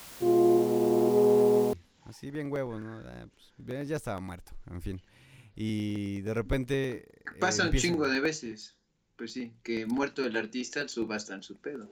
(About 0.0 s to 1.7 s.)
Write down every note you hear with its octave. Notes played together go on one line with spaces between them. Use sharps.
B2 G#3 F4
F4
G#4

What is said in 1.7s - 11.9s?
así bien huevos, ¿no? Ah, pues, ya- estaba muerto, en fin. Y de repente... eh, Pasa un chingo de veces. Pues sí, que muerto el artista subastan su pedo.